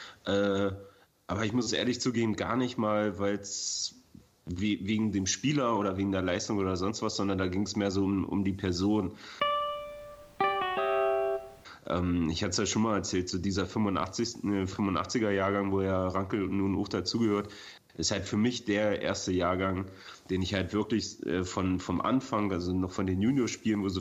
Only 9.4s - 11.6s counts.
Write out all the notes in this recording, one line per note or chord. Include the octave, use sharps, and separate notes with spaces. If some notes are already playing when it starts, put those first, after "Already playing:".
D5
G4 D5
F#4
G4 C#5 E5 D#6